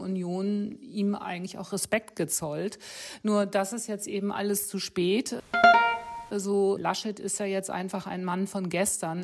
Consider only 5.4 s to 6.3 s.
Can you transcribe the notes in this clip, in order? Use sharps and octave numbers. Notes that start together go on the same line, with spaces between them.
F5
F5
A#4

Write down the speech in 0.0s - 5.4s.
Union ihm eigentlich auch Respekt gezollt. Nur das ist jetzt eben alles zu spät.